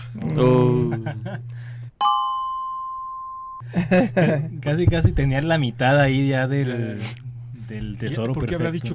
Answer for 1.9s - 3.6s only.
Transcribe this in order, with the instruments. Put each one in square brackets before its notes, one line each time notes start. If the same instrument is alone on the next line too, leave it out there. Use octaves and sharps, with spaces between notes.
[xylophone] G#5 D6 [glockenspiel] C6